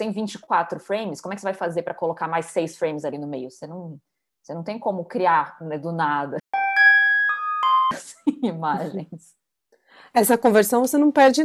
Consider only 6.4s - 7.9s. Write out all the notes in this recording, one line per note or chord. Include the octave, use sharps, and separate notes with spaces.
G5
G#6
D#6
C6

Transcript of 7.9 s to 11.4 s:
assim, imagens. Essa conversão você não perde